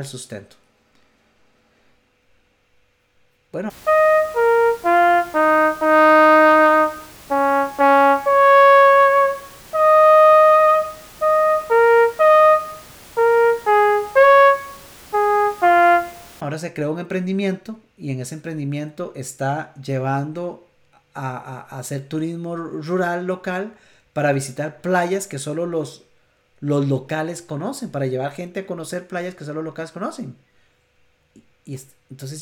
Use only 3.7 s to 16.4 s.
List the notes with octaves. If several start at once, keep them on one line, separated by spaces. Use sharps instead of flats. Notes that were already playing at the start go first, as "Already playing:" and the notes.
D#5
A#4
F4
D#4
D#4
C#4
C#4
C#5
D#5
D#5
A#4
D#5
A#4
G#4
C#5
G#4
F4